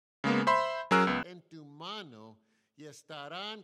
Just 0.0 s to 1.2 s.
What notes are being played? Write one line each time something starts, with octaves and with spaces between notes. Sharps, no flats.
C#3 G#3 A#3 B3
C5 E5 B5 C6
F#3 C#4 G#4 A#4 E6 F#6
C#2 B3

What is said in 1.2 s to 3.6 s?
en tu mano y estarán